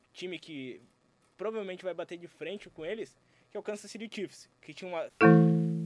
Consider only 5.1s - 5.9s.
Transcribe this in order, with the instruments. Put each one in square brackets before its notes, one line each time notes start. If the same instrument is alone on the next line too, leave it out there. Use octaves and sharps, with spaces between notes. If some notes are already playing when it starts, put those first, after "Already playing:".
[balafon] E3 A3 E4 A4